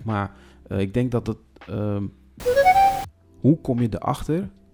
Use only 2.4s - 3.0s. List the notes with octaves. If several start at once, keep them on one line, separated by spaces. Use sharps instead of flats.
B4
C#5
F#5
G5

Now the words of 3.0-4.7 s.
hoe kom je erachter